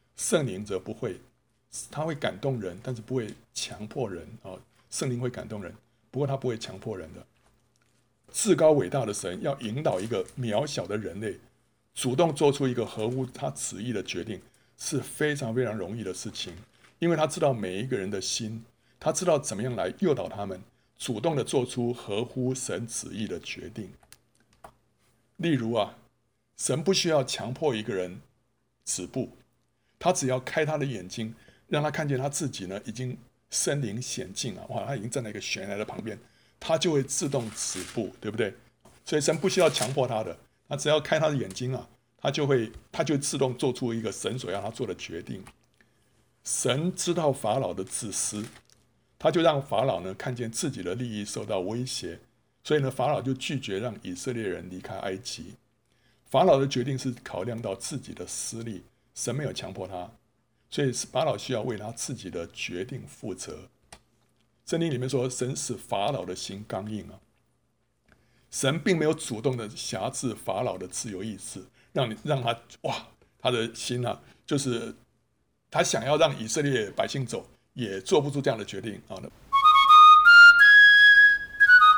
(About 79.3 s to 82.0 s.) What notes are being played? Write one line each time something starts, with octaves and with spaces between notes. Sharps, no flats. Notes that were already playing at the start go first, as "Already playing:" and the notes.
C#6
D#6
C#6
D#6
F6
G#6
G#6
F#6
D#6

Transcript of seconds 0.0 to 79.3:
圣灵则不会，他会感动人，但是不会强迫人啊。圣灵会感动人，不过他不会强迫人的。至高伟大的神要引导一个渺小的人类，主动做出一个合乎他旨意的决定，是非常非常容易的事情，因为他知道每一个人的心，他知道怎么样来诱导他们，主动的做出合乎神旨意的决定。例如啊，神不需要强迫一个人止步，他只要开他的眼睛，让他看见他自己呢，已经。身临险境啊！哇，他已经站在一个悬崖的旁边，他就会自动止步，对不对？所以神不需要强迫他的，他只要开他的眼睛啊，他就会，他就自动做出一个神所要他做的决定。神知道法老的自私，他就让法老呢看见自己的利益受到威胁，所以呢，法老就拒绝让以色列人离开埃及。法老的决定是考量到自己的私利，神没有强迫他。所以法老需要为他自己的决定负责。圣经里面说，神使法老的心刚硬啊。神并没有主动的挟制法老的自由意志，让你让他哇，他的心啊，就是他想要让以色列百姓走，也做不出这样的决定啊。